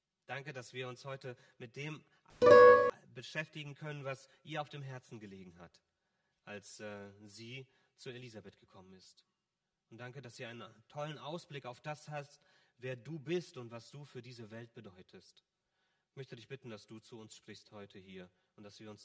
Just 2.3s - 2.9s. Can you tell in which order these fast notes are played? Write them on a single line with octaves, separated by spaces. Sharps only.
B4 D5 C#5